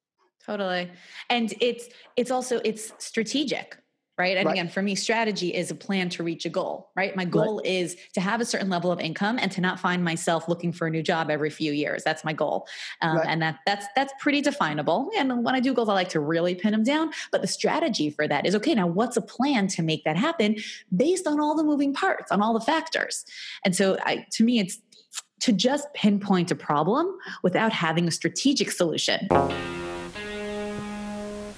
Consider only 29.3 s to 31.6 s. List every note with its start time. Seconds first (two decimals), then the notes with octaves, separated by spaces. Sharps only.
29.31 F2 C#3
29.51 F3 C4
30.15 G#3